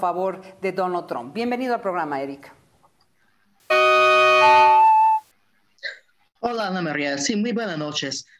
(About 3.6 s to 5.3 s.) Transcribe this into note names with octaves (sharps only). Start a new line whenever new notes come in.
F#4 D#5
A5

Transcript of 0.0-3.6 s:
favor de Donald Trump. Bienvenido al programa, Erika.